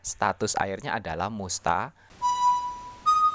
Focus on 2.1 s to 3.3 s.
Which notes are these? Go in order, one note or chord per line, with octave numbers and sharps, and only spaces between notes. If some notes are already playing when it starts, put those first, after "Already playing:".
B5
D#6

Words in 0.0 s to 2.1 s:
status airnya adalah musta